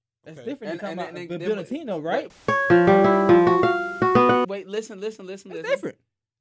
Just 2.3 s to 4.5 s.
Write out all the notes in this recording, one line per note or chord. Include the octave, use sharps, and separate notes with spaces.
C#5
F3
G3
E4
F3
F#4
F5
F#4
B3
F#5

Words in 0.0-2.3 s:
That's Okay. different. And- than and- talking and about then- building a then- though, right?